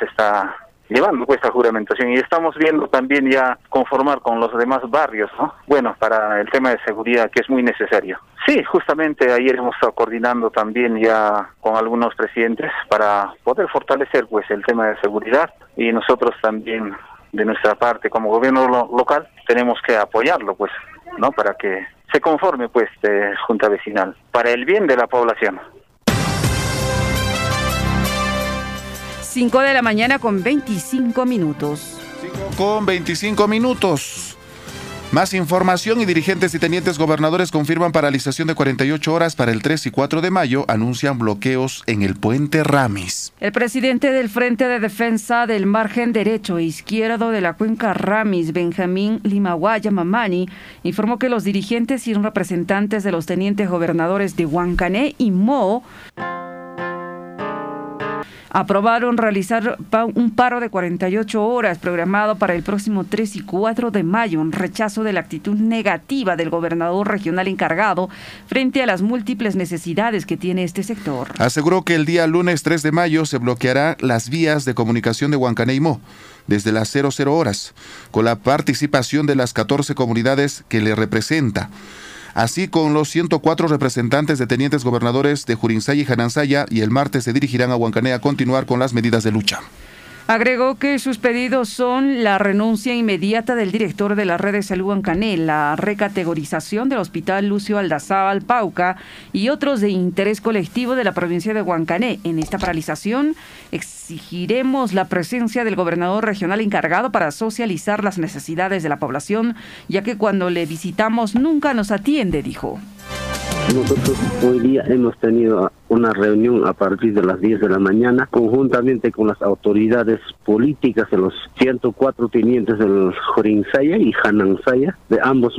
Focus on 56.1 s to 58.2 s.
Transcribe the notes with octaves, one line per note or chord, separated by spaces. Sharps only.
F3 C4 F4
F3 C4 F4
D3 G#3 D4
D3 G#3 D4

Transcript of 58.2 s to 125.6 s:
aprobaron realizar un paro de 48 horas programado para el próximo 3 y 4 de mayo, un rechazo de la actitud negativa del gobernador regional encargado frente a las múltiples necesidades que tiene este sector. Aseguró que el día lunes 3 de mayo se bloqueará las vías de comunicación de Huancaneimo desde las 00 horas, con la participación de las 14 comunidades que le representa así con los 104 representantes de tenientes gobernadores de Jurinsaya y Janansaya, y el martes se dirigirán a Huancané a continuar con las medidas de lucha. Agregó que sus pedidos son la renuncia inmediata del director de la red de salud Ancané, la recategorización del hospital Lucio Aldazábal Pauca y otros de interés colectivo de la provincia de Huancané. En esta paralización exigiremos la presencia del gobernador regional encargado para socializar las necesidades de la población, ya que cuando le visitamos nunca nos atiende, dijo. Nosotros hoy día hemos tenido una reunión a partir de las 10 de la mañana conjuntamente con las autoridades políticas de los 104 tenientes del Jorinsaya y Hanansaya de ambos